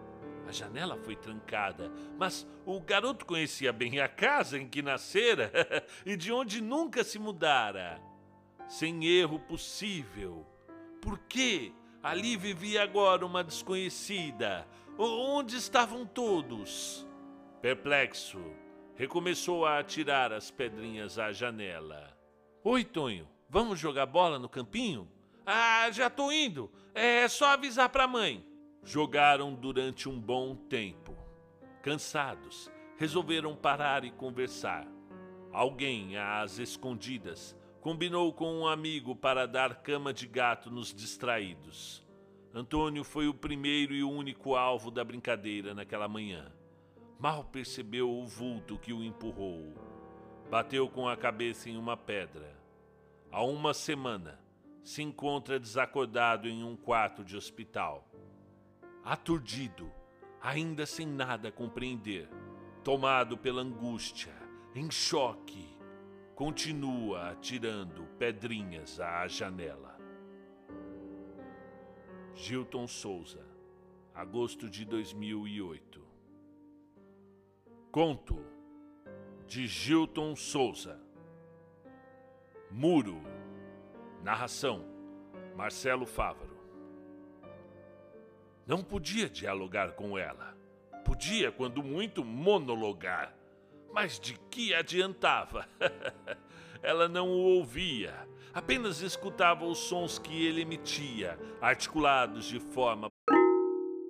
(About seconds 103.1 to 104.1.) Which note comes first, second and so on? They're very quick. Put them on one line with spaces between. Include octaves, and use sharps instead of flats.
A#4 D4 E4 F#4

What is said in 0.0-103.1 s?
A janela foi trancada, mas o garoto conhecia bem a casa em que nascera e de onde nunca se mudara. Sem erro possível. Por que ali vivia agora uma desconhecida? Onde estavam todos? Perplexo, recomeçou a atirar as pedrinhas à janela. Oi, Tonho, vamos jogar bola no campinho? Ah, já tô indo. É só avisar pra mãe. Jogaram durante um bom tempo. Cansados, resolveram parar e conversar. Alguém, às escondidas, combinou com um amigo para dar cama de gato nos distraídos. Antônio foi o primeiro e único alvo da brincadeira naquela manhã. Mal percebeu o vulto que o empurrou. Bateu com a cabeça em uma pedra. Há uma semana, se encontra desacordado em um quarto de hospital. Aturdido, ainda sem nada compreender, tomado pela angústia, em choque, continua atirando pedrinhas à janela. Gilton Souza, agosto de 2008. Conto de Gilton Souza. Muro Narração: Marcelo Fávaro. Não podia dialogar com ela. Podia, quando muito, monologar. Mas de que adiantava? ela não o ouvia, apenas escutava os sons que ele emitia, articulados de forma a